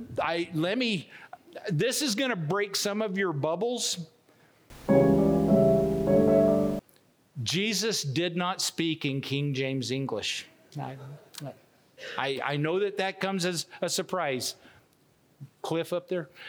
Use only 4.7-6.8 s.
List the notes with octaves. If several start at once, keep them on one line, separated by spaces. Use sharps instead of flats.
C#2 C#3 E3 G3 C#5
D5
C#2 C#3 E3 G3 C#5 E5
G2 D3 A3 C#5 E5
C#5 E5
D5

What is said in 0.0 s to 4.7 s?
I let me, this is going to break some of your bubbles.